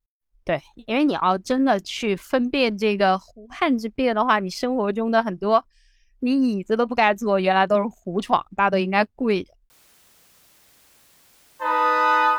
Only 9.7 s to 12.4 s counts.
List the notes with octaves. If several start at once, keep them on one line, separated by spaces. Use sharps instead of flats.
D#4 B4 A5 D#6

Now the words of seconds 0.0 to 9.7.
对，因为你要真的去分辨这个胡汉之变的话，你生活中的很多，你椅子都不该坐，原来都是胡床，大家都应该跪着，